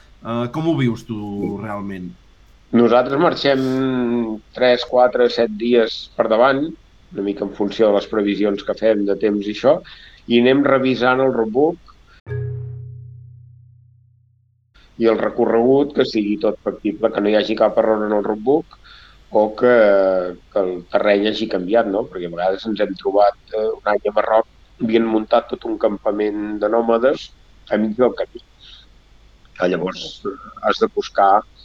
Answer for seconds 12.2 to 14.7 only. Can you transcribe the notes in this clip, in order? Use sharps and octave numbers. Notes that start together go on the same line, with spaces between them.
F#2 B2 G#4 G#6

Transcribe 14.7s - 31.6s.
i el recorregut, que sigui tot factible, que no hi hagi cap error en el roadbook, o que, que el terreny hagi canviat, no? Perquè a vegades ens hem trobat eh, un any a Marroc, havien muntat tot un campament de nòmades a mig del camí. Ah, llavors eh, has de buscar